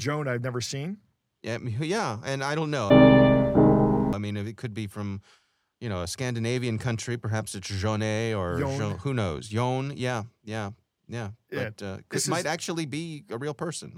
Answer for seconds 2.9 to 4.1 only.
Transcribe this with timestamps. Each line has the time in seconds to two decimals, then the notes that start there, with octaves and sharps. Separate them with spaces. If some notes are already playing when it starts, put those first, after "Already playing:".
Already playing: C2 C3 D#3 G#3 D5
3.55 C2 C3 D#3 G#3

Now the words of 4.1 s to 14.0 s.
I mean, it could be from, you know, a Scandinavian country. Perhaps it's Jone or Jon. Jo- who knows? Yon. Yeah, yeah, yeah. Yeah, But uh, this might is- actually be a real person.